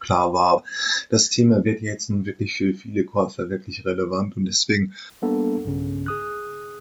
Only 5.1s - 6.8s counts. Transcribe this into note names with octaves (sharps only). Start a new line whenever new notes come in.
G3 A#3 B3 D4 A4
B1 G2 C#3 C#4
G#4 D#6 F#6